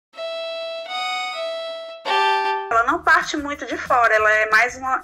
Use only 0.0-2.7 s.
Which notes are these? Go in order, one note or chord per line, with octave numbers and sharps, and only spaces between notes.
E5
F#5 D#6
E5
G4 A5